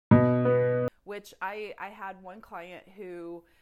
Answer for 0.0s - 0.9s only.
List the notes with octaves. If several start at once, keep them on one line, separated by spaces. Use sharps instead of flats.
B2
B3